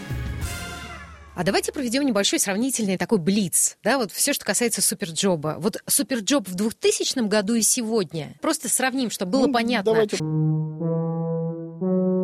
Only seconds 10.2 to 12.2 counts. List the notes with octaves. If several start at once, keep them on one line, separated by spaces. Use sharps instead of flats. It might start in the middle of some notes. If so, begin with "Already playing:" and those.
Already playing: D#3
E3
F#3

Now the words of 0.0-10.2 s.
А давайте проведем небольшой сравнительный такой блиц, да, вот все, что касается суперджоба. Вот суперджоб в 2000 году и сегодня. Просто сравним, чтобы было ну, понятно.